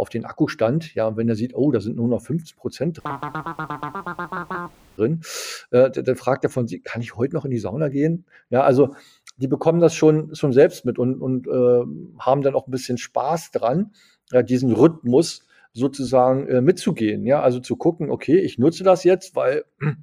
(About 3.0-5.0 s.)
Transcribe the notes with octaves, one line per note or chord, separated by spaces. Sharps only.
D3
C#3
D3
D#3
E3
D#3
D3
D3
G3
F3
F3
F#3
F3
F#3
F3